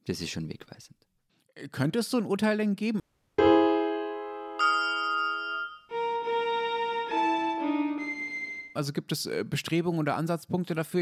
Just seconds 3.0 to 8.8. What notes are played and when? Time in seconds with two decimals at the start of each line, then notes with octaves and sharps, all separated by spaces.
3.38 E4 G#4 C5
4.59 D#6 F6
5.91 A#4 A#5
6.24 A#4 A#5
7.08 E4 A5
7.60 D4 D#4
8.00 C7